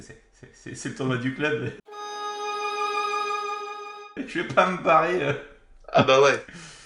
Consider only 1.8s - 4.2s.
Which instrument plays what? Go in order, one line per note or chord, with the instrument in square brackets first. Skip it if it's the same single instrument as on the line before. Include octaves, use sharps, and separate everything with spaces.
[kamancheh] G#4 D#6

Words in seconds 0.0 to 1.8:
c'est- c'est c'est- le tournoi du club.